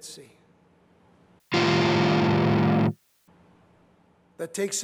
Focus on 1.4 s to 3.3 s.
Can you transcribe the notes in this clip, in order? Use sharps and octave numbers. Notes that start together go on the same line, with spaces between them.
A2 D#3 G3 F4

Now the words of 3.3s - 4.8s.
that takes